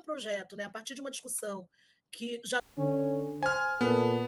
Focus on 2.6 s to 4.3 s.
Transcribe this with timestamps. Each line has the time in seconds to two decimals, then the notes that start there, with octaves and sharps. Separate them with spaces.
2.78 D3 C#4
3.43 C5 G#5 F6
3.81 A#2 B3 A4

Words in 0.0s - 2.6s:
projeto né, a partir de uma discussão que já